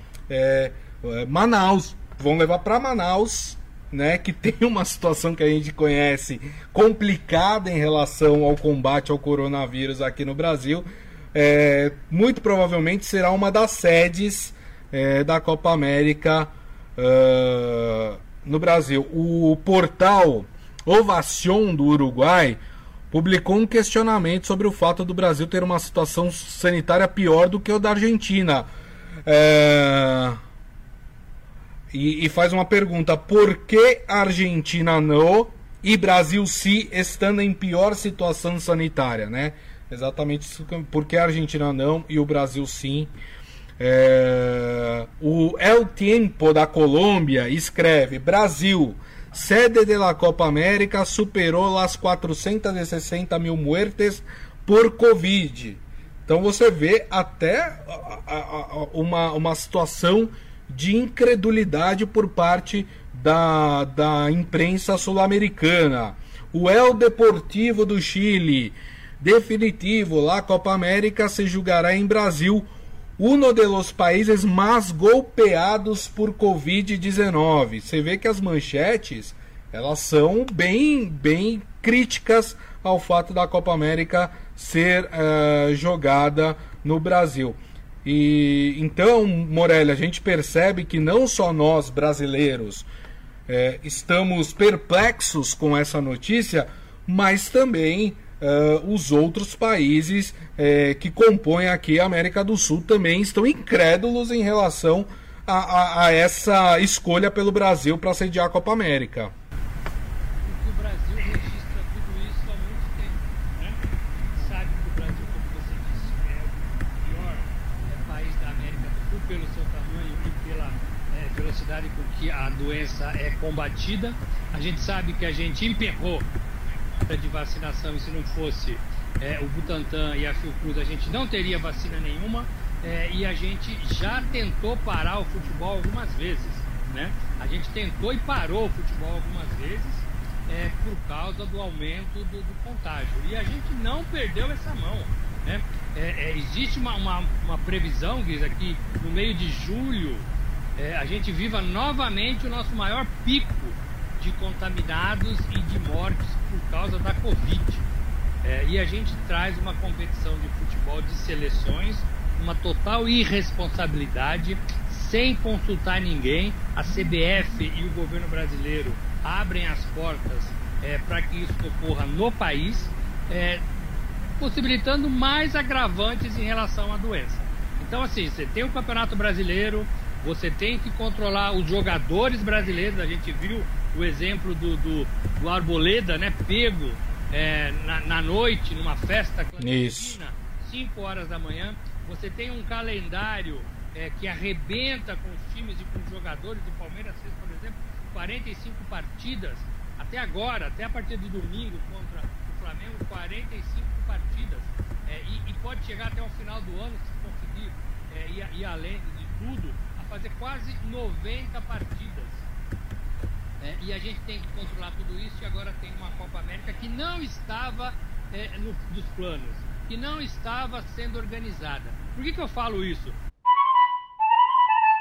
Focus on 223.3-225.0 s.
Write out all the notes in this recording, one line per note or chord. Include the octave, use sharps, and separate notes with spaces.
B5
C#6
C6
B5
A5
A#5
B5
C6
B5
A5
A#5
A5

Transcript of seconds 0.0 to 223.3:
é, Manaus. Vão levar para Manaus, né, que tem uma situação que a gente conhece complicada em relação ao combate ao coronavírus aqui no Brasil. É, muito provavelmente será uma das sedes é, da Copa América uh, no Brasil. O portal Ovacion do Uruguai publicou um questionamento sobre o fato do Brasil ter uma situação sanitária pior do que o da Argentina. É... E, e, faz uma pergunta: por que Argentina não e Brasil sim estando em pior situação sanitária, né? Exatamente isso, porque a Argentina não e o Brasil sim. É... O El Tiempo da Colômbia escreve: Brasil sede de la Copa América superou as 460 mil muertes por Covid. Então você vê até uma, uma situação de incredulidade por parte da, da imprensa sul-americana. O El Deportivo do Chile, definitivo, lá Copa América se julgará em Brasil um dos países mais golpeados por Covid-19. Você vê que as manchetes elas são bem, bem críticas ao fato da Copa América ser uh, jogada no Brasil. E então, Morelli, a gente percebe que não só nós brasileiros eh, estamos perplexos com essa notícia, mas também uh, os outros países uh, que compõem aqui a América do Sul também estão incrédulos em relação a, a, a essa escolha pelo Brasil para sediar a Copa América. Velocidade com que a doença é combatida. A gente sabe que a gente emperrou de vacinação e se não fosse é, o Butantan e a Fiocruz, a gente não teria vacina nenhuma é, e a gente já tentou parar o futebol algumas vezes. Né? A gente tentou e parou o futebol algumas vezes é, por causa do aumento do, do, contágio. E a gente não perdeu essa mão. Né? É, é, existe uma, uma, uma previsão, Guiz, aqui no meio de julho, é, a gente viva novamente o nosso maior pico de contaminados e de mortes por causa da Covid. É, e a gente traz uma competição de futebol de seleções, uma total irresponsabilidade, sem consultar ninguém. A CBF e o governo brasileiro abrem as portas é, para que isso ocorra no país, é, possibilitando mais agravantes em relação à doença. Então, assim, você tem o Campeonato Brasileiro, você tem que controlar os jogadores brasileiros. A gente viu o exemplo do, do, do Arboleda, né? Pego é, na, na, noite, numa festa clandestina, 5 horas da manhã. Você tem um calendário é, que arrebenta com os times e com os jogadores. O Palmeiras fez, por exemplo, 45 partidas até agora, até a partir de domingo contra o Flamengo, 45 partidas. É, e, e, pode chegar até o final do ano, se conseguir é, ir, ir além de tudo, a fazer quase 90 partidas. É, e a gente tem que controlar tudo isso e agora tem uma Copa América que não estava é, no, dos planos, que não estava sendo organizada. Por que, que eu falo isso?